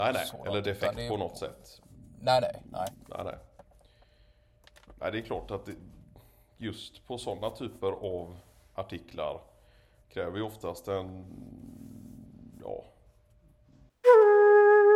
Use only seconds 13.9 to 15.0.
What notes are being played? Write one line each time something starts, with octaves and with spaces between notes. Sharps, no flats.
B4
A4
G#4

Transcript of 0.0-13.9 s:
Nej, nej. Sådant, eller defekt är... på något sätt. Nej, nej, nej. Nej, nej. Nej, det är klart att det, just på sådana typer av artiklar kräver ju oftast en ja,